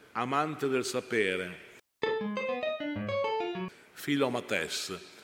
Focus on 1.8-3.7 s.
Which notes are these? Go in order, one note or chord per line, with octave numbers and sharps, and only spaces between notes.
A4
G#3
C5
B3
D#5
D4
G#2
C#5
A4
F4
F#3